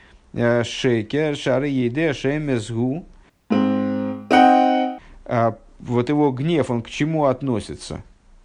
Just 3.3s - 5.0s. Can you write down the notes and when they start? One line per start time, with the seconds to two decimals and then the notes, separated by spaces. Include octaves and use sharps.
3.50 G#2 C4
4.31 C4 D#4 F#5 G5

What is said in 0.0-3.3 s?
э, шекер шары еде шемезгу.